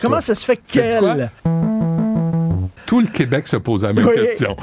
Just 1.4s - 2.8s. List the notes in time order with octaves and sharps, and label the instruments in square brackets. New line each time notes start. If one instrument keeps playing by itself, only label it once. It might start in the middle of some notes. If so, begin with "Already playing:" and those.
[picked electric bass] E3
A3
E3
A3
E3
E3
F#2